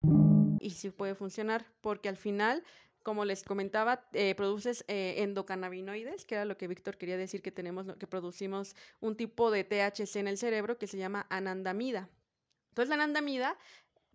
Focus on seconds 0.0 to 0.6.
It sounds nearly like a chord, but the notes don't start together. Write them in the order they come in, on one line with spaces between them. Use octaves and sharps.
D#3 F#3 D4 G#3